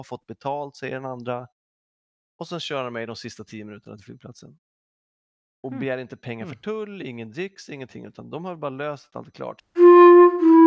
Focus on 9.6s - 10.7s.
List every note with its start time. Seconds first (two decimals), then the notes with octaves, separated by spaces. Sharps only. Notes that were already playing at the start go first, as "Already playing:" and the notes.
9.77 F4
10.40 E4